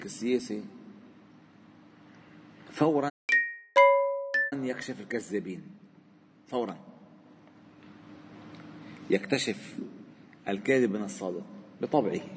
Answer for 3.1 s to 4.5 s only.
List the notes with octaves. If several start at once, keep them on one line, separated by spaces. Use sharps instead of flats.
A#6 D7
C#5 B5 C7
A6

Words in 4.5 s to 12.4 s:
يكشف الكذابين. فورا. يكتشف الكاذب من الصادق بطبعه